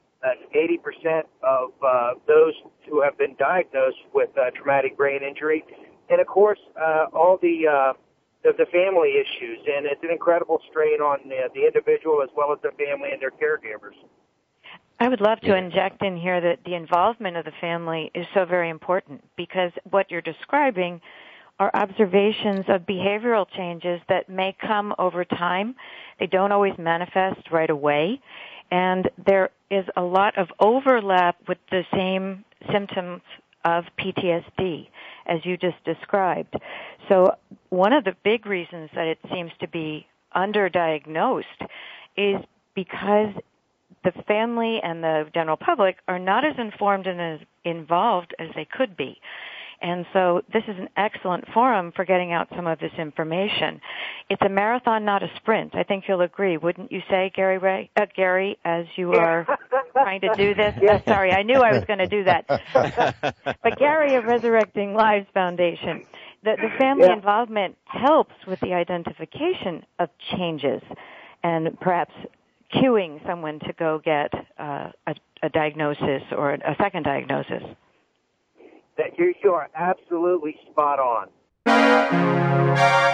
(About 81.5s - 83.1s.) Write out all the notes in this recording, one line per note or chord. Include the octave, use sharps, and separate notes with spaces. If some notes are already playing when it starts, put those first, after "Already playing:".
A#3 C#4 B4 D#5 F5 G5
C#3 F3
C#5 F5 G5 A#5 D6